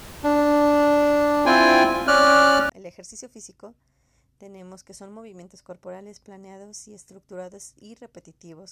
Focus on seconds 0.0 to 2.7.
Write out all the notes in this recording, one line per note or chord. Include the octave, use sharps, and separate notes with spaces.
D4
C4 E4 F4 G5 G#5
C#4 D5 F6 F#6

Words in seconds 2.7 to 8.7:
el ejercicio físico tenemos que son movimientos corporales planeados y estructurados y repetitivos